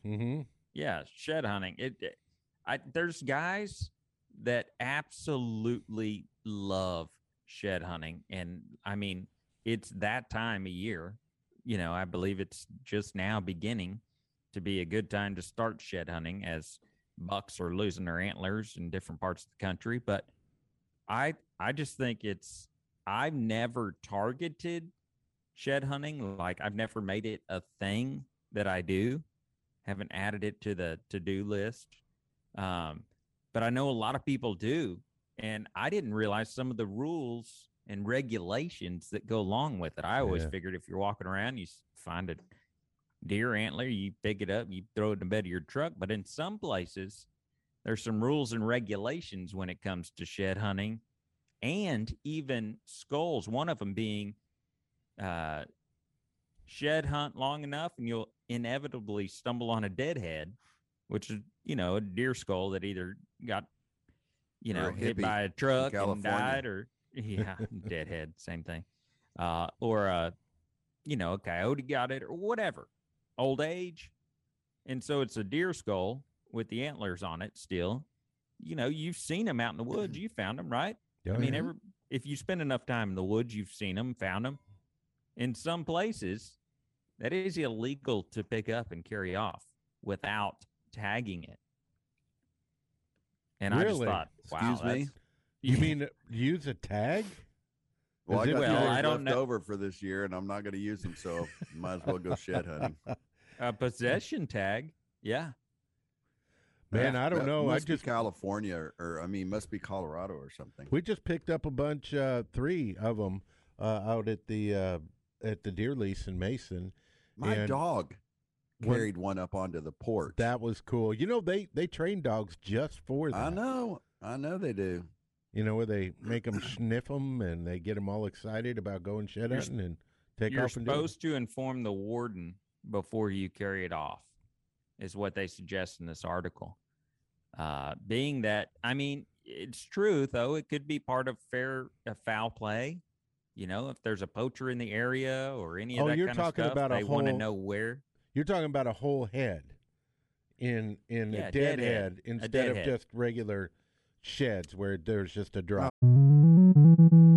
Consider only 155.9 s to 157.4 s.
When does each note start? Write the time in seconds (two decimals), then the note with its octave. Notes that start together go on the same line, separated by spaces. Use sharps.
156.02 B2
156.16 C#3
156.30 D3
156.43 E3
156.57 F#3
156.75 D3
156.85 E3
156.98 E3
157.11 E3